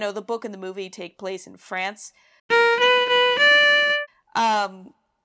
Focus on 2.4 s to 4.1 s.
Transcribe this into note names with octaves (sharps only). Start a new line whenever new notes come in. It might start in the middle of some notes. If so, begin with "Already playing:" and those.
A#4
B4
B4
D5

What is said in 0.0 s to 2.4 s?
know, the book and the movie take place in France.